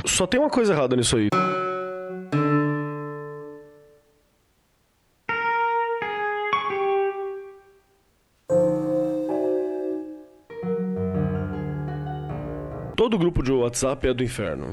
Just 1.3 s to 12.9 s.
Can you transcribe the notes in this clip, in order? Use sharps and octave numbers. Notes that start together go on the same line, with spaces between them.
F#3
D3
A#4
G#4
C#6
G4
A#1 D3 D#4 C5
F#4 D5 E5 G#5
A#4
F#3
F#2
D2
F6
G#4
F#4
F#5
A#1
B1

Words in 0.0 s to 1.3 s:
Só tem uma coisa errada nisso aí.